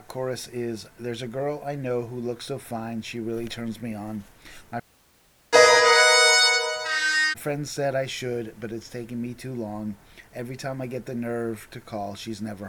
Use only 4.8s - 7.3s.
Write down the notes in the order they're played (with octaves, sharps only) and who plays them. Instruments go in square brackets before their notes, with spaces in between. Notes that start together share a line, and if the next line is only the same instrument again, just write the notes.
[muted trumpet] G#4 [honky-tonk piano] A#4 B4 D#5
[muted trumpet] F#5
D#4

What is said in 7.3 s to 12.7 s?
friend said I should, but it's taking me too long. Every time I get the nerve to call, she's never